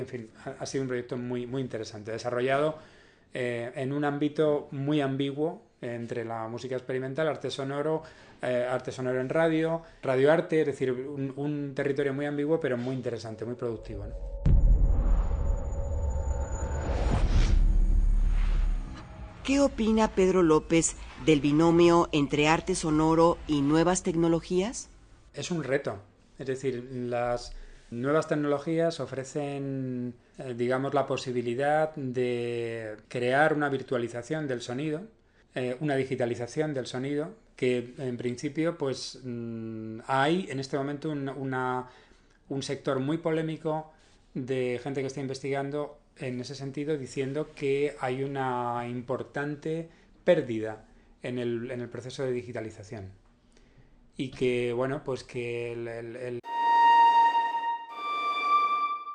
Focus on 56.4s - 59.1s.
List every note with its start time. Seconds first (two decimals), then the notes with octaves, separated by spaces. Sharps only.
56.50 A#5
57.95 D6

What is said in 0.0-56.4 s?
En fin, ha, sido un proyecto muy, muy interesante, desarrollado eh, en un ámbito muy ambiguo entre la música experimental, arte sonoro, eh, arte sonoro en radio, radioarte, es decir, un, territorio muy ambiguo pero muy interesante, muy productivo. ¿Qué opina Pedro López del binomio entre arte sonoro y nuevas tecnologías? Es un reto, es decir, las nuevas tecnologías ofrecen, eh, digamos, la posibilidad de crear una virtualización del sonido, eh, una digitalización del sonido que en principio pues mm, hay en este momento un, un sector muy polémico de gente que está investigando en ese sentido diciendo que hay una importante pérdida en el, en el proceso de digitalización. Y que bueno pues que